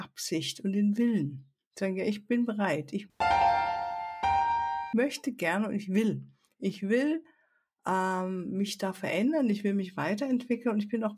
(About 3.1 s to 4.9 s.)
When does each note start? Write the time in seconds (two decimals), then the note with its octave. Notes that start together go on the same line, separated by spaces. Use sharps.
3.20 F5 A5
3.31 G5 A#5
3.41 F5 A5
4.23 G5 A#5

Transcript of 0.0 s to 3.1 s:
Absicht und den Willen. Sagen, ja, ich bin bereit, ich